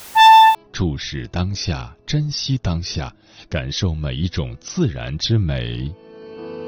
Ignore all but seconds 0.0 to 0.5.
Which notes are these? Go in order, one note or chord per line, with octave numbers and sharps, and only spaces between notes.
A5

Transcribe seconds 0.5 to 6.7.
注视当下、珍惜当下、感受每一种自然之美。